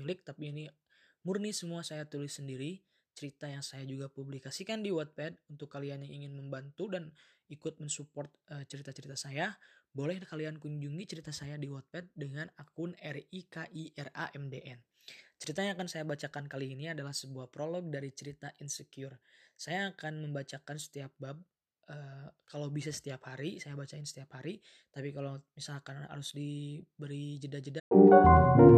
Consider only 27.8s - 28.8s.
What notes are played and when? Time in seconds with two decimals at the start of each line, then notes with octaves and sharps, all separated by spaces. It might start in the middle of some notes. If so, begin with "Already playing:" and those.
27.91 F#3 G3 D4 F#4 G4 A#4
28.12 C#5 F#5
28.24 E2 C6
28.36 C3
28.55 A#2 D3 B3 C#4 F4 A#4